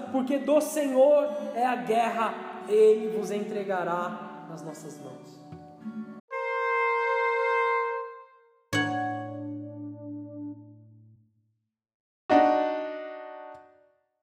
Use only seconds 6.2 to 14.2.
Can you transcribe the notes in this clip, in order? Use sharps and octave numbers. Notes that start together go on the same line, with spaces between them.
A#4 C5
A2 D4 C#5 F#5
D4 D#4 F#4